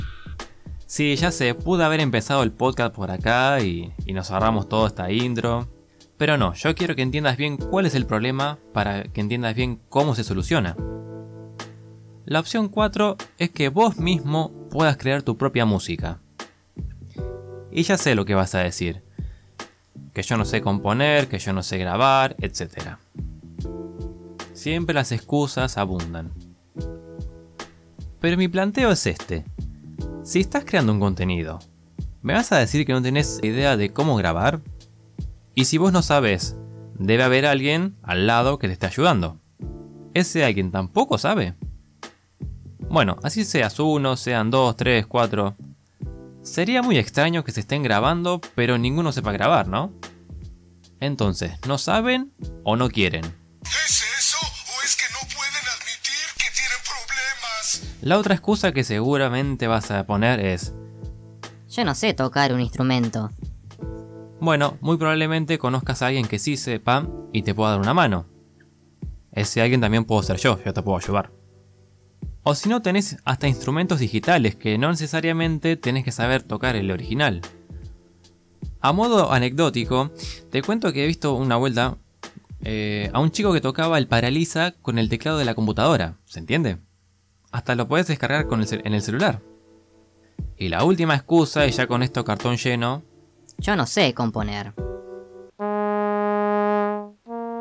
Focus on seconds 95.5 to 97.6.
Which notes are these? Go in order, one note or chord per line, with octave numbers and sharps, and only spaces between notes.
G#3
A#3